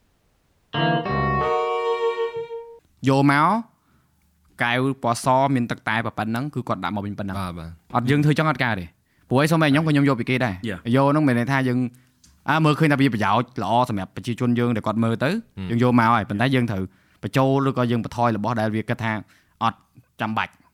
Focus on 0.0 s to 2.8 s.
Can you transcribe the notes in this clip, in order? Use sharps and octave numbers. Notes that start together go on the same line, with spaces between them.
D3 E3 A#3
C#2 G3 F#4
A4 A#4 D#5 F#5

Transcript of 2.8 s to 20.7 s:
យកមកកែវពណ៌សមានទឹកតែប៉ុណ្ណឹងគឺគាត់ដាក់មកវិញប៉ុណ្ណឹងបាទបាទអត់យើងធ្វើចឹងអត់កើតទេ ព្រោះអីសូម្បីខ្ញុំក៏ខ្ញុំយកពីគេដែរ Yeah. យកហ្នឹងមិនមែនថាយើងអើមើលឃើញថាវាប្រយោជន៍ល្អសម្រាប់ប្រជាជនយើងដែលគាត់មើលទៅយើងយកមកហើយប៉ុន្តែយើងត្រូវបញ្ចូលឬក៏យើងបន្ថយរបស់ដែលវាគិតថាអត់ចាំបាច់